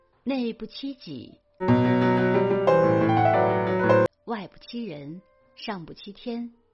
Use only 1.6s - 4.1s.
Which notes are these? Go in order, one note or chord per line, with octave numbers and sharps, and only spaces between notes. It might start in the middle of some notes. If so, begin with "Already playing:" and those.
Already playing: F#3
B2
F#3
F#3
F#3
G3
G3
E3 C5
A2
A2
G5
A2 F#5
E5
F#3 B4 D5
F#3
F#3
A2 B4
C5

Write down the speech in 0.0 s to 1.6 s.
：“内不欺己，